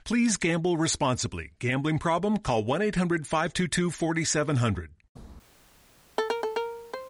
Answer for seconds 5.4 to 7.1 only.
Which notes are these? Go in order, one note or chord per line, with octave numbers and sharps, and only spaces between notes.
A4
A#4
A4
A#4
C5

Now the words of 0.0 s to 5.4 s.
Please gamble responsibly. Gambling problem? Call 1-800-522-4700.